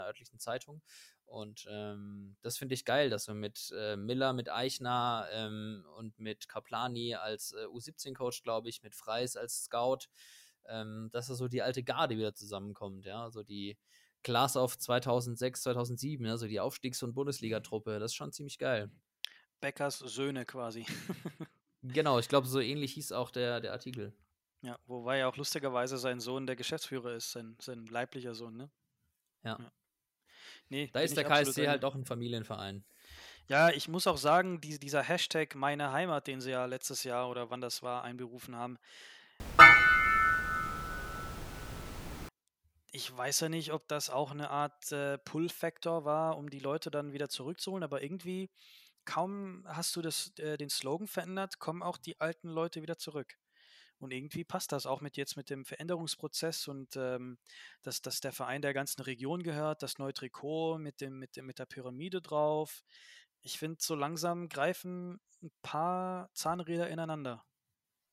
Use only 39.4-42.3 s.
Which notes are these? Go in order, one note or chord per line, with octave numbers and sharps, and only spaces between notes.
D#6 E6 F#6 A6 C7 C#7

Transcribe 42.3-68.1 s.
ich weiß ja nicht, ob das auch eine Art äh, Pull-Factor war, um die Leute dann wieder zurückzuholen, aber irgendwie kaum hast du das, äh, den Slogan verändert, kommen auch die alten Leute wieder zurück. Und irgendwie passt das auch mit jetzt mit dem Veränderungsprozess und ähm, dass, dass der Verein der ganzen Region gehört, das neue Trikot mit, dem, mit, dem, mit der Pyramide drauf. Ich finde, so langsam greifen ein paar Zahnräder ineinander.